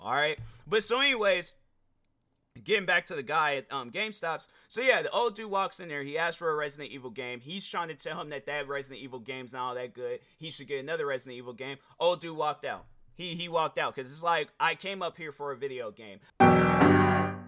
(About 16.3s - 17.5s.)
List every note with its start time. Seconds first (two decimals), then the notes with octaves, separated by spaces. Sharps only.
16.40 E1 E2 B2 F#3 G5
16.81 G1 G2 F#3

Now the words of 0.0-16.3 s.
All right. But so, anyways, getting back to the guy at um, GameStops. So yeah, the old dude walks in there. He asks for a Resident Evil game. He's trying to tell him that that Resident Evil game's not all that good. He should get another Resident Evil game. Old dude walked out he he walked out because it's like I came up here for a video game.